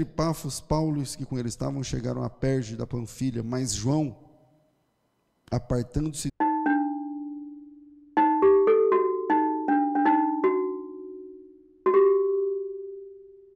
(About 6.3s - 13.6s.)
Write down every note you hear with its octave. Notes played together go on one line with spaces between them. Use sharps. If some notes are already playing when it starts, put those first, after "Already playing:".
D#4
D4
D#4
G4
A4
F#4
D#4
D4
D4
D#4
F#4
F#4
G4